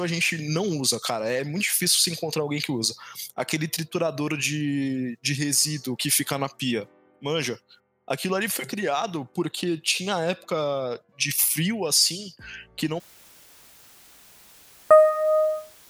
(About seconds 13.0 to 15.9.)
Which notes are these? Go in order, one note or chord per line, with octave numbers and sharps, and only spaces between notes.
D#5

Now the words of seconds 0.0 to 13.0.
a gente não usa, cara. É muito difícil se encontrar alguém que usa. Aquele triturador de, de resíduo que fica na pia. Manja? Aquilo ali foi criado porque tinha época de frio assim que não